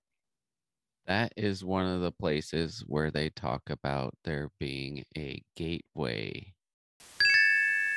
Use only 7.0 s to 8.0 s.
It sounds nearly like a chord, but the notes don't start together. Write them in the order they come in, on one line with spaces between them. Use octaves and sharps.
G#6 E7 C#7 A6